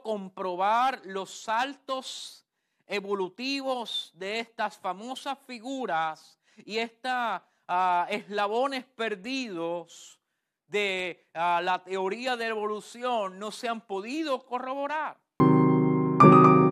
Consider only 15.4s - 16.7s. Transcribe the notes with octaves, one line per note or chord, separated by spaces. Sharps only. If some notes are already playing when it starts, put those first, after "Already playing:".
Already playing: C3 D#3 F#3 C6
C3 D#3 F#3 D6
D#6
D6